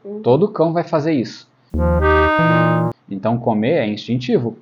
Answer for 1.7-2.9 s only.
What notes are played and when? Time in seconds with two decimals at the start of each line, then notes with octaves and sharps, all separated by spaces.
1.74 D#2 F3
2.00 D#4 G4
2.39 A#2 E3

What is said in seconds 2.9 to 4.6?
Então comer é instintivo.